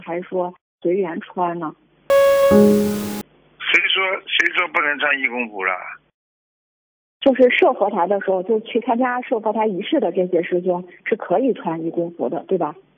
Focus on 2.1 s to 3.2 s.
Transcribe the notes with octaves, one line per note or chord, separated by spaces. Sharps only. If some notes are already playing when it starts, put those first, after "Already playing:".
Already playing: C#5
G#3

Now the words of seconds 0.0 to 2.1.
还是说随缘穿呢？